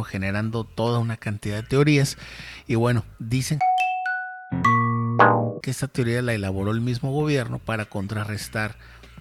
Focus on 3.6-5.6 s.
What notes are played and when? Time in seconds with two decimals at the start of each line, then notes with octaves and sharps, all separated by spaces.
3.61 F#5
3.78 E7 G7
4.06 F#6
4.52 F2 C3
4.65 A#2 C#6 D6 B6
5.19 G2 D#3 G#3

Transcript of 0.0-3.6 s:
generando toda una cantidad de teorías. Y bueno, dicen